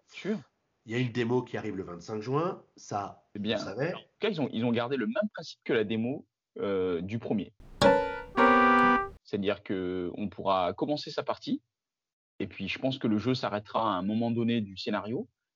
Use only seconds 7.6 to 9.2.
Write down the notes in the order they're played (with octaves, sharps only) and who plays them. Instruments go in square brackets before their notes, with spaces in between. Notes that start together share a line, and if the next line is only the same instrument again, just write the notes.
[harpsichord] C#4 [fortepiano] A#4 B4 A5
[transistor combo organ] B3 [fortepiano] C4 A#4 C#5 [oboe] G4